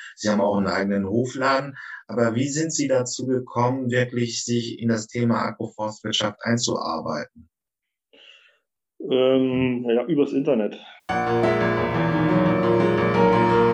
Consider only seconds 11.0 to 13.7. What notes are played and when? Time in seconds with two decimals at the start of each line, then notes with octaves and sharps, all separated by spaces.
11.09 A#1 F#5
11.27 A#2
11.43 G#3 E5
11.61 A#1
11.77 E1
11.94 E2
12.12 D#3
12.29 F#3
12.46 A#1
12.63 A#2
12.80 G#3
12.98 A#1
13.14 B1 A#4
13.32 A#2
13.49 A#3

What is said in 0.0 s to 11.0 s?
Sie haben auch einen eigenen Hofladen. Aber wie sind Sie dazu gekommen, wirklich sich in das Thema Agroforstwirtschaft einzuarbeiten? Ähm, ja, übers Internet.